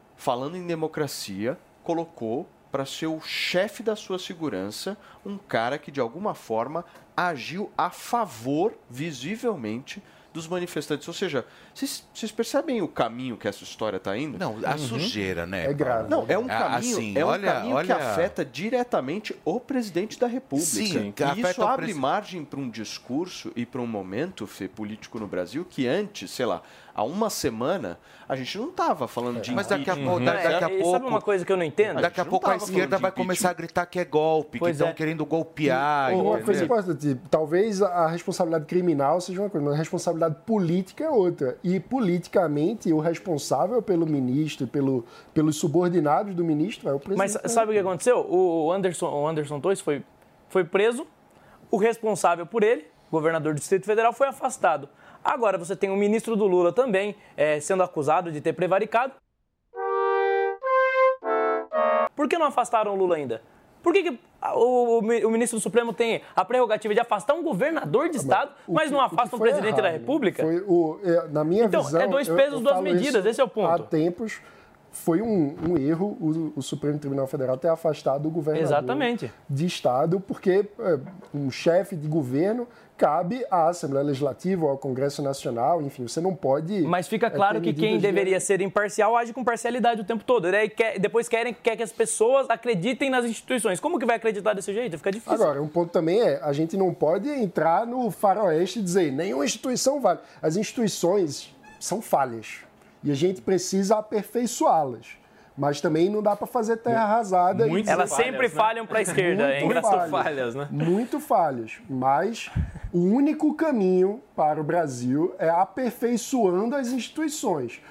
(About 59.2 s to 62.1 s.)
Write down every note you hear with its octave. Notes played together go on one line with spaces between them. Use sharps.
G4 A#4
C5
C4 E4 F#4 A4
A3 A#3 C#5 D#5